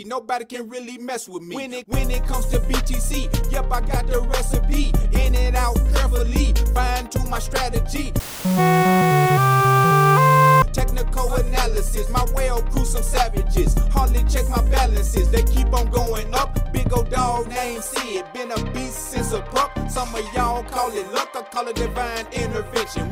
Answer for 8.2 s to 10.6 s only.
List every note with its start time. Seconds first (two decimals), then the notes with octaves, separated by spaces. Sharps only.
8.45 F#3
8.58 E3 F#4
8.85 F#3
9.01 E3
9.11 D3
9.30 D3
9.37 C3 G4
9.64 C3
9.84 E3
9.91 D3
10.17 C5